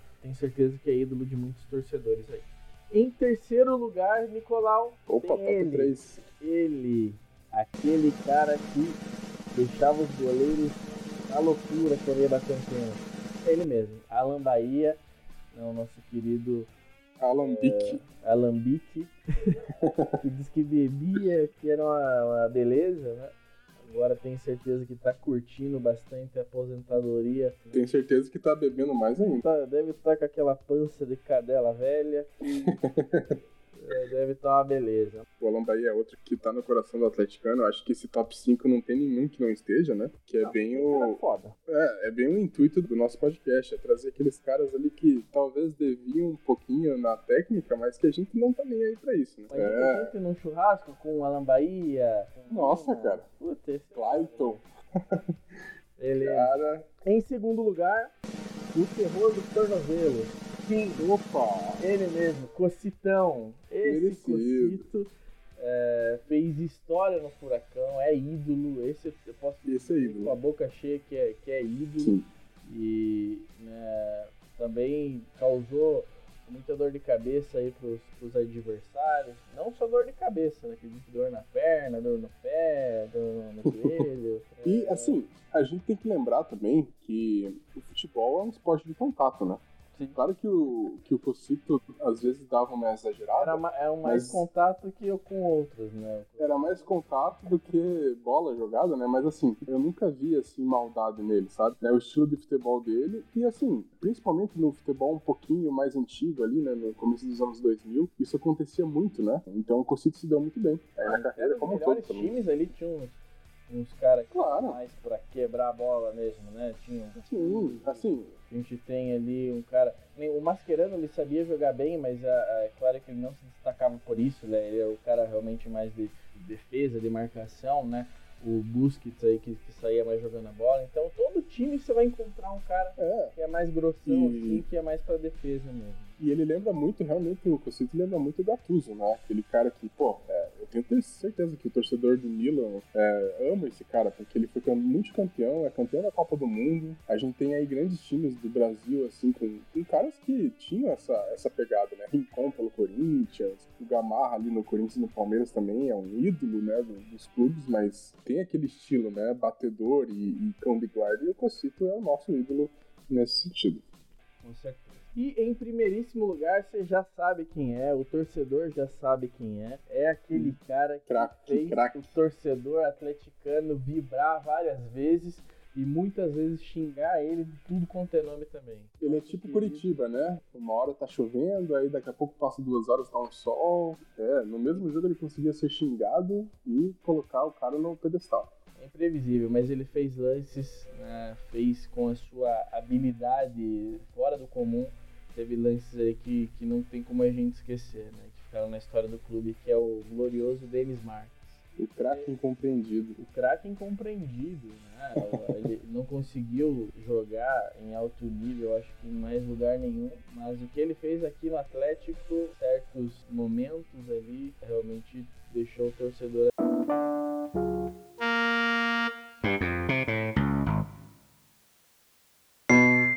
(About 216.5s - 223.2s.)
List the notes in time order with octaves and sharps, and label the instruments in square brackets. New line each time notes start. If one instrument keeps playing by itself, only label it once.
[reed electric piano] A#3 B3 D4 E4 E5
D4 D5 F#5
C#2 F#3 F4 G#4 F5
[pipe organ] A#3
[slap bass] G2
F2
C3
A2
C#2
G#1
[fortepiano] B2 [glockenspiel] C7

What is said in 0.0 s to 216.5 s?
Tenho certeza que é ídolo de muitos torcedores aí. Em terceiro lugar, Nicolau. Opa, top ele. 3. Ele, aquele cara que deixava os goleiros na loucura quando ia bater um pênalti. É ele mesmo, Alan Bahia, é o nosso querido Alambique. Alambique, que diz que bebia, que era uma, uma beleza, né? Agora tenho certeza que tá curtindo bastante a aposentadoria. Tenho certeza que tá bebendo mais ainda. Tá- deve estar com aquela pança de cadela velha. é, deve estar uma beleza. O Alan Bahia é outro que tá no coração do atleticano. Eu acho que esse top 5 não tem nenhum que não esteja, né? Que é bem Cara o. foda. É, é bem o intuito do nosso podcast, é trazer aqueles caras ali que talvez deviam um pouquinho na técnica, mas que a gente não tá nem aí pra isso, né? Mas É, é. num churrasco com o com- Nossa, cara. Puta, esse Clayton, Ele cara. Em segundo lugar, o terror dos tornozelos. Sim, Opa! ele mesmo, Cocitão. Esse Merecido. Cocito é, fez história no Furacão, é ídolo. Esse eu posso Esse é ídolo. com a boca cheia que é, que é ídolo. Sim. E né, também causou muita dor de cabeça aí pros, pros adversários. Não só dor de cabeça, né? Acredito dor na perna, dor no pé, dor no joelho. E É, assim, a gente tem que lembrar também que o futebol é um esporte de contato, né? Sim. Claro que o, que o Cocito às vezes dava uma exagerada. Era, ma- é um mais contato que eu com outros, né? Era mais contato do que bola jogada, né? Mas assim, eu nunca vi assim maldade nele, sabe? É o estilo de futebol dele e assim, principalmente no futebol um pouquinho mais antigo ali, né, no começo dos anos 2000, isso acontecia muito, né? Então o Cocito se deu muito bem. Aí na carreira Era os como um todo melhores também. times ali tinham uns, caras que Claro. mais pra quebrar a bola mesmo, né? Tinha Sim, assim, A gente tem ali um cara. O Mascherano ele sabia jogar bem, mas é, é claro que ele não se destacava por isso, né? Ele é o cara realmente mais de defesa, de marcação, né? O Busquets aí que, que saía mais jogando a bola. Então todo time você vai encontrar um cara é. que é mais grossão, E- assim, que é mais pra defesa mesmo. E ele lembra muito, realmente, o Cocito lembra muito o Gattuso, né? Aquele cara que, pô, é, eu tenho certeza que o torcedor do Milan é, ama esse cara, porque ele foi cam- multicampeão, é campeão da Copa do Mundo. A gente tem aí grandes times do Brasil, assim, com, com caras que tinham essa, essa pegada, né? Rincon pelo Corinthians, o Gamarra ali no Corinthians e no Palmeiras também é um ídolo, né, do- dos clubes, mas tem aquele estilo, né, batedor e, e cão de guarda, e o Cocito é o nosso ídolo nesse sentido. Com certeza. E em primeiríssimo lugar, você já sabe quem é, o torcedor já sabe quem é. É aquele cara que Craque, fez craque. o torcedor atleticano vibrar várias vezes e muitas vezes xingar ele de tudo quanto é nome também. Ele é tipo Curitiba, né? Uma hora tá chovendo, aí daqui a pouco passa duas horas, tá um sol. É, no mesmo jogo ele conseguia ser xingado e colocar o cara no pedestal. É imprevisível, mas ele fez lances, né, fez com a sua habilidade fora do comum. Teve lances aí que, que não tem como a gente esquecer, né? Que ficaram na história do clube, que é o glorioso Denis Marques. O craque incompreendido. O craque incompreendido, né? Ele não conseguiu jogar em alto nível, acho que em mais lugar nenhum. Mas o que ele fez aqui no Atlético, certos momentos ali, realmente deixou o torcedor